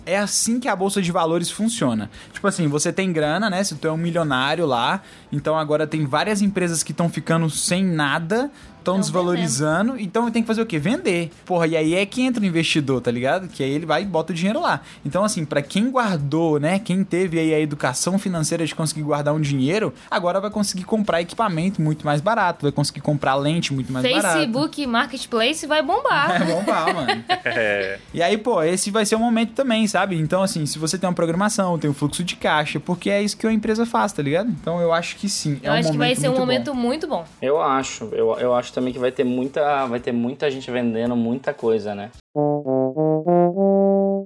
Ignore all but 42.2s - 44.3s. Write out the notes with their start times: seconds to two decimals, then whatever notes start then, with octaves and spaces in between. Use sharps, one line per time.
42.36 D3
42.66 C3
42.97 D#3
43.26 F3
43.56 G3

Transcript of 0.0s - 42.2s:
É assim que a bolsa de valores funciona. Tipo assim, você tem grana, né? Se tu é um milionário lá, então agora tem várias empresas que estão ficando sem nada estão desvalorizando, vendendo. então tem que fazer o quê? Vender. Porra, e aí é que entra o investidor, tá ligado? Que aí ele vai e bota o dinheiro lá. Então, assim, para quem guardou, né? Quem teve aí a educação financeira de conseguir guardar um dinheiro, agora vai conseguir comprar equipamento muito mais barato, vai conseguir comprar lente muito mais Facebook, barato. Facebook Marketplace vai bombar. É bombar, mano. é. E aí, pô, esse vai ser o momento também, sabe? Então, assim, se você tem uma programação, tem um fluxo de caixa, porque é isso que a empresa faz, tá ligado? Então, eu acho que sim. É eu um acho que vai ser um momento bom. muito bom. Eu acho, eu, eu acho também que vai ter muita, vai ter muita gente vendendo muita coisa, né?